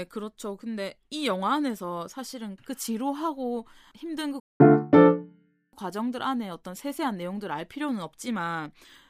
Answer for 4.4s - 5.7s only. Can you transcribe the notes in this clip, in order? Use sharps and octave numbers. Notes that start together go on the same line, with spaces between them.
D3 A3 F4
F3 D4 A4